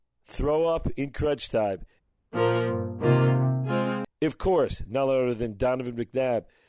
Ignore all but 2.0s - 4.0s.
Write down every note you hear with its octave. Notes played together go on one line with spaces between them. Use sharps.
A#2 F3 A#3 F4 A#4
G2
C3 D#3 A#3 F4
G#3 C4 F4 G#4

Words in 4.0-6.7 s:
Of course, none other than Donovan McNabb.